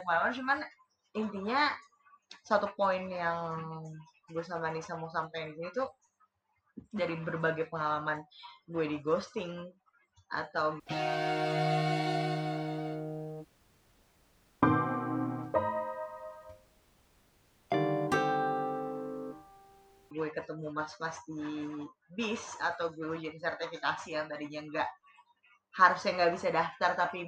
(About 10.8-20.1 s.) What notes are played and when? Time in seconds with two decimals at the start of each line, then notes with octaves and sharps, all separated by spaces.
10.90 D#3 D#4 F#4 F5 F#5
14.62 B2 D#3 C4 C6 D6 G6
15.54 C5 D#5 A#5 B5
17.72 D3 D#3 G3 D5 F5
18.12 C4 G4 A4 C5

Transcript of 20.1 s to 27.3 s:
gue ketemu mas-mas di bis atau gue ujian sertifikasi yang tadinya nggak harusnya nggak bisa daftar tapi